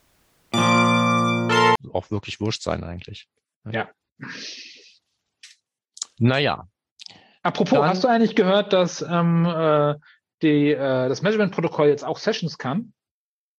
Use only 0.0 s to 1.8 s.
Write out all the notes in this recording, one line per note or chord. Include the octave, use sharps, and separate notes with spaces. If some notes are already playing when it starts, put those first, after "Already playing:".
A#2 F3 D6
A4 A#4 C6